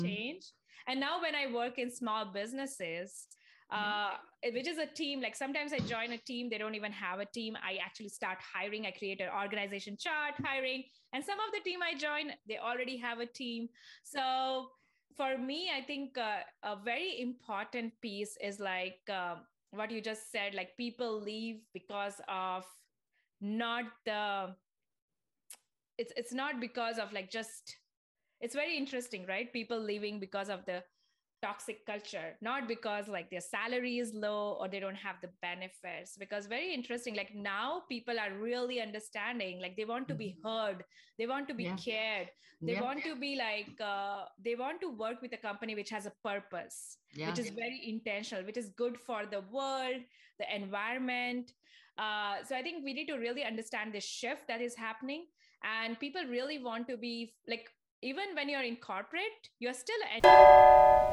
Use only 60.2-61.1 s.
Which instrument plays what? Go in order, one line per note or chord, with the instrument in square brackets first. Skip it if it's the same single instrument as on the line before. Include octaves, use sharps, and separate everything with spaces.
[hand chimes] F#4 D5 D#5 F#5 A5 B5